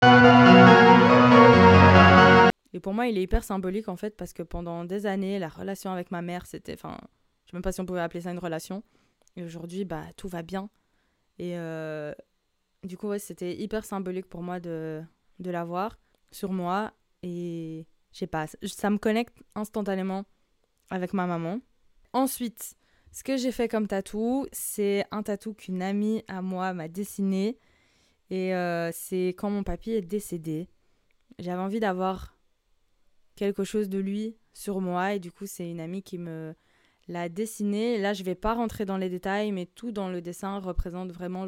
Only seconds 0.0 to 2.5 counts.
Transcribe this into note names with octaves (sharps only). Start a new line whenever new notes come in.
B2 F#5
B2 F5
F#3 F5
A#3 G#5
B2
C#5
B2 D#5
A#3 C#5
F#2 C#5
C#3 D#5
F#3 F5
A#3 F#5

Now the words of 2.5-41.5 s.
Et pour moi, il est hyper symbolique en fait parce que pendant des années, la relation avec ma mère, c'était. Enfin, je sais même pas si on pouvait appeler ça une relation. Et aujourd'hui, bah, tout va bien. Et euh, du coup, ouais, c'était hyper symbolique pour moi de, de l'avoir sur moi. Et je sais pas, ça me connecte instantanément avec ma maman. Ensuite, ce que j'ai fait comme tatou, c'est un tatou qu'une amie à moi m'a dessiné. Et euh, c'est quand mon papy est décédé. J'avais envie d'avoir quelque chose de lui sur moi et du coup c'est une amie qui me l'a dessiné. là je vais pas rentrer dans les détails mais tout dans le dessin représente vraiment